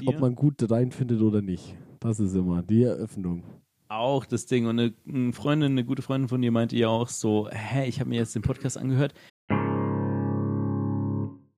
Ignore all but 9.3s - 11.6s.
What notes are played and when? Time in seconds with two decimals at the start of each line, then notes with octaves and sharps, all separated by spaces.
9.50 G#2 C#3 F3 A#3